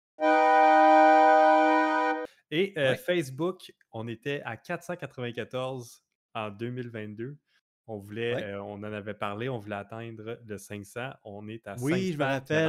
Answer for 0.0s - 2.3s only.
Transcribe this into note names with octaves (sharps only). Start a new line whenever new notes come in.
D#4 B4 D#5 G5